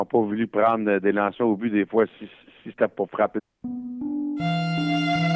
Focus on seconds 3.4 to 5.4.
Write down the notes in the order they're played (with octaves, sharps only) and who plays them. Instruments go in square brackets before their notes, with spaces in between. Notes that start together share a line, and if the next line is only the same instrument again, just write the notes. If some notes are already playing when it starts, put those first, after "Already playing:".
[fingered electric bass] B3
D4
[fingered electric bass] E3 [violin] F5
[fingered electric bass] D4
E3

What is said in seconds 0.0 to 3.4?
n'ont pas voulu prendre des lancers au but des fois si, si c'était pour frapper